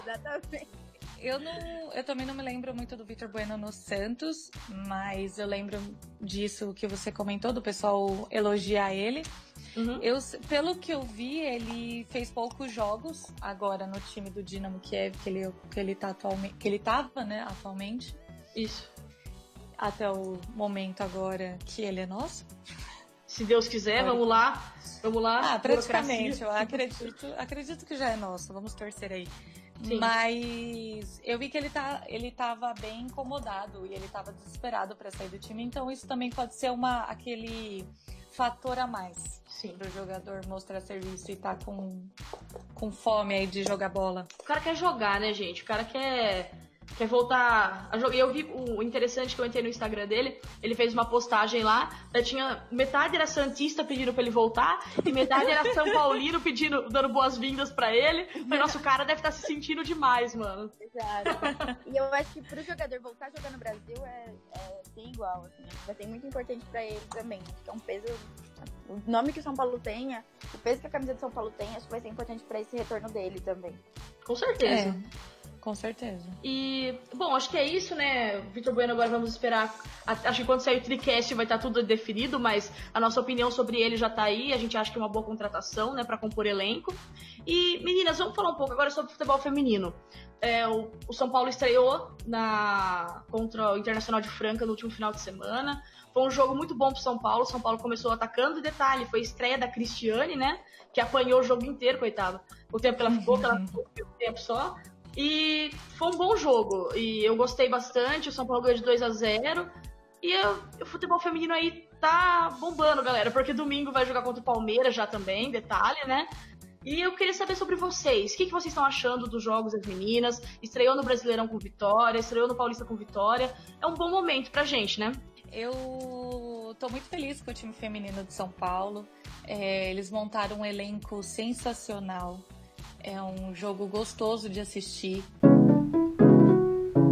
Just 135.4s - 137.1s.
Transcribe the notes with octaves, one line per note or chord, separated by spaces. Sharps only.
C#3 E3 G#3 B3 C#4
D4
E4
C#3 E3 G#3 B3 G#4
F#4
E4
F#4
C#3 E3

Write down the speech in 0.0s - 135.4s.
exatamente. Eu, não, eu também não me lembro muito do Vitor Bueno no Santos, mas eu lembro disso que você comentou, do pessoal elogiar ele. Uhum. Eu, pelo que eu vi, ele fez poucos jogos agora no time do Dinamo Kiev que ele, que ele tá atualmente, que ele tava, né, atualmente. Isso. Até o momento agora que ele é nosso. Se Deus quiser, vamos lá. Vamos lá. Ah, praticamente. Eu acredito, acredito que já é nosso. Vamos torcer aí. Sim. Mas eu vi que ele, tá, ele tava bem incomodado e ele tava desesperado para sair do time. Então isso também pode ser uma aquele fator a mais Sim. pro jogador mostrar serviço e tá com, com fome aí de jogar bola. O cara quer jogar, né, gente? O cara quer quer voltar a jogar. E eu vi o interessante que eu entrei no Instagram dele, ele fez uma postagem lá, tinha metade era Santista pedindo pra ele voltar, e metade era São Paulino pedindo, dando boas-vindas pra ele. Mas nosso cara deve estar tá se sentindo demais, mano. Exato. E eu acho que pro jogador voltar a jogar no Brasil é, é sem igual, assim. Vai ser muito importante pra ele também. Acho que é um peso. O nome que o São Paulo tenha, o peso que a camisa de São Paulo tem, acho que vai ser importante pra esse retorno dele também. Com certeza. É. Com certeza. E, bom, acho que é isso, né? Vitor Bueno, agora vamos esperar. Acho que quando sair o Tricast vai estar tudo definido, mas a nossa opinião sobre ele já tá aí. A gente acha que é uma boa contratação, né, para compor elenco. E, meninas, vamos falar um pouco agora sobre futebol feminino. É, o, o, São Paulo estreou na contra o Internacional de Franca no último final de semana. Foi um jogo muito bom pro São Paulo. São Paulo começou atacando. Detalhe, foi estreia da Cristiane, né? Que apanhou o jogo inteiro, coitado. O tempo que ela ficou, que ela ficou um tempo só. E foi um bom jogo. E eu gostei bastante. O São Paulo ganhou de 2 a 0 E eu, o futebol feminino aí tá bombando, galera. Porque domingo vai jogar contra o Palmeiras já também, detalhe, né? E eu queria saber sobre vocês. O que, que vocês estão achando dos jogos das meninas? Estreou no Brasileirão com vitória, estreou no Paulista com vitória. É um bom momento pra gente, né? Eu tô muito feliz com o time feminino de São Paulo. É, eles montaram um elenco sensacional. É um jogo gostoso de assistir.